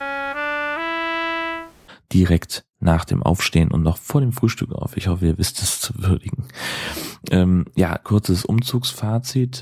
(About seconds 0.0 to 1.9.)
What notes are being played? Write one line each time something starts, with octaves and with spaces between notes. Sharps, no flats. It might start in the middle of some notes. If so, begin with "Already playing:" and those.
Already playing: C#4
D4
E4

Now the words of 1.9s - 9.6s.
direkt nach dem Aufstehen und noch vor dem Frühstück auf. Ich hoffe, ihr wisst es zu würdigen. Ähm, ja, kurzes Umzugsfazit.